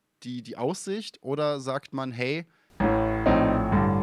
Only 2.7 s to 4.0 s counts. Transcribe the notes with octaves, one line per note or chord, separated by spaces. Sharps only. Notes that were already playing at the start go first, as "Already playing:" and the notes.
A1 A2
A#1 A2 C4 D#4
A1 G2 D3